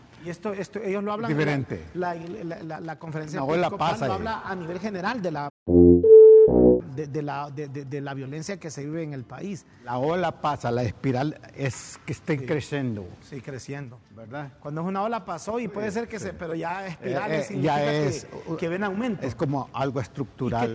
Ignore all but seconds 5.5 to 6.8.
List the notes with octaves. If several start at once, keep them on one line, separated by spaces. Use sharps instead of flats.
F2
A4
B1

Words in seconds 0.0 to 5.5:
Y esto, esto ellos lo hablan. Diferente. La, la, la- la conferencia ola episcopal pasa lo habla a nivel general de la,